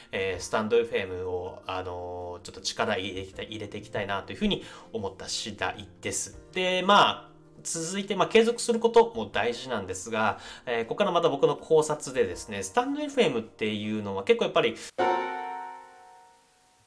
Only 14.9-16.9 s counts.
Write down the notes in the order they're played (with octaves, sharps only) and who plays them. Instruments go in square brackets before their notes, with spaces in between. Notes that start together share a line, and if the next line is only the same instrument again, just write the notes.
[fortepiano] C4 F#4 A4 A#4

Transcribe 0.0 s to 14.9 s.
えースタンド FM を、あのちょっと力入れていい、入れていきたいなというふうに思った次第です。で、まあ、続いて、まあ、継続することも大事なんですが、えー、ここからまた僕の考察でですね、スタンド FM っていうのは結構やっぱり、